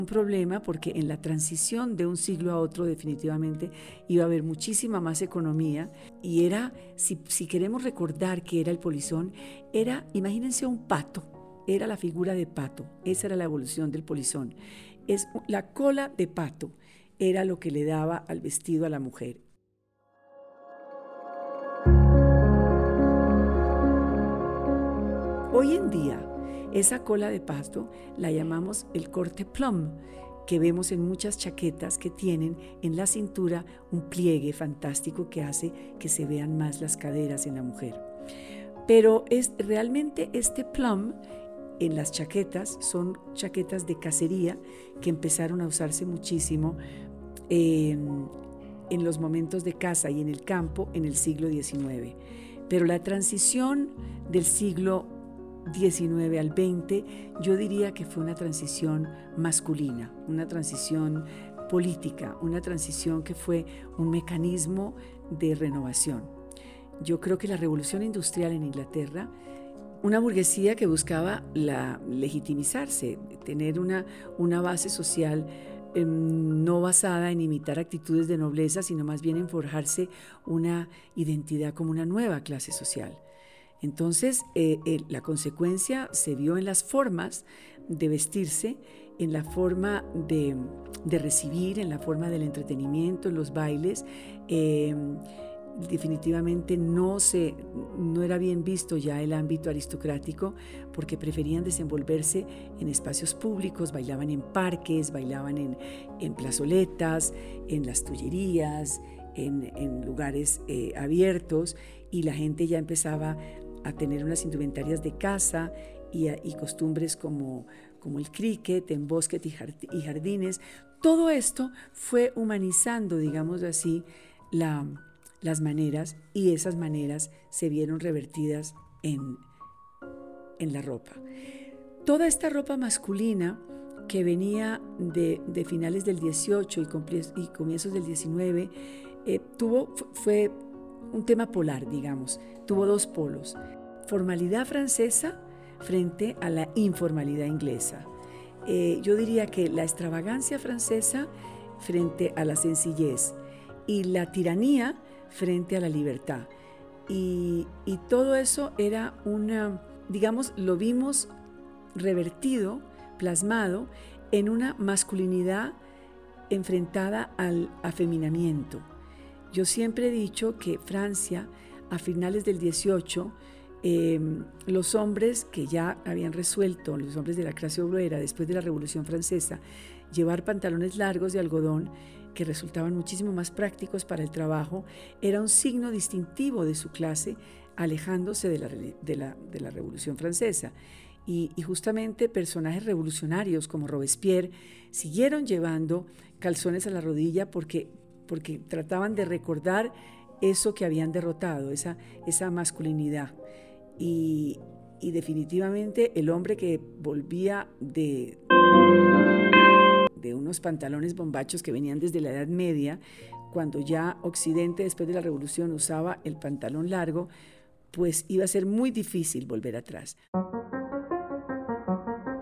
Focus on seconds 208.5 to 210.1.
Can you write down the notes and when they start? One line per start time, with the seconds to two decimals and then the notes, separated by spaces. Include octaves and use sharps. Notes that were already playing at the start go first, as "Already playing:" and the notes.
Already playing: G2 F3 B3 D4 F4 C5
208.72 G2 F3 B3 D4 F4
209.13 A2 G3 D4 F4
209.53 A2 G3 D4 F4 C5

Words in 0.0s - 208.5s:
un problema porque en la transición de un siglo a otro definitivamente iba a haber muchísima más economía y era, si, si queremos recordar que era el polizón, era, imagínense un pato, era la figura de pato, esa era la evolución del polizón. Es la cola de pato era lo que le daba al vestido a la mujer. Hoy en día, esa cola de pasto la llamamos el corte plum, que vemos en muchas chaquetas que tienen en la cintura un pliegue fantástico que hace que se vean más las caderas en la mujer. Pero es realmente este plum en las chaquetas son chaquetas de cacería que empezaron a usarse muchísimo en, en los momentos de caza y en el campo en el siglo XIX. Pero la transición del siglo 19 al 20, yo diría que fue una transición masculina, una transición política, una transición que fue un mecanismo de renovación. Yo creo que la revolución industrial en Inglaterra, una burguesía que buscaba la, legitimizarse, tener una, una base social em, no basada en imitar actitudes de nobleza, sino más bien en forjarse una identidad como una nueva clase social. Entonces, eh, la consecuencia se vio en las formas de vestirse, en la forma de, recibir, en la forma del entretenimiento, en los bailes. Em, definitivamente no, se, no era bien visto ya el ámbito aristocrático porque preferían desenvolverse en espacios públicos, bailaban en parques, bailaban en, plazoletas, en las tullerías, en, lugares eh, abiertos y la gente ya empezaba a tener unas indumentarias de casa y, costumbres como, como el cricket en bosques y jardines. Todo esto fue humanizando, digamos así, la, las maneras y esas maneras se vieron revertidas en, en la ropa. Toda esta ropa masculina que venía de, finales del 18 y, comienzos del 19, eh, tuvo, fue un tema polar, digamos. Tuvo dos polos. Formalidad francesa frente a la informalidad inglesa. eh, yo diría que la extravagancia francesa frente a la sencillez y la tiranía frente a la libertad. Y, y todo eso era una, digamos, lo vimos revertido, plasmado en una masculinidad enfrentada al afeminamiento. Yo siempre he dicho que Francia, a finales del 18, em, los hombres que ya habían resuelto, los hombres de la clase obrera después de la Revolución Francesa, llevar pantalones largos de algodón que resultaban muchísimo más prácticos para el trabajo, era un signo distintivo de su clase, alejándose de la, Revolución Francesa. Y, justamente personajes revolucionarios como Robespierre siguieron llevando calzones a la rodilla porque, porque trataban de recordar eso que habían derrotado, esa, esa masculinidad. Y, y definitivamente el hombre que volvía de,